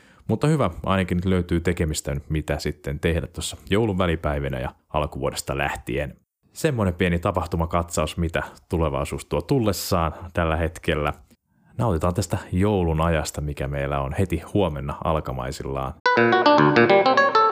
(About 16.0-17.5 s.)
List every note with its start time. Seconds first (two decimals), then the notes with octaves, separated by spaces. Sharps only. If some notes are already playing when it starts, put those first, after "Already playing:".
16.06 B4
16.17 A#2
16.32 F#4
16.46 D4
16.58 D2
16.76 A#2
16.90 G3
17.06 C4
17.17 C#5
17.35 A4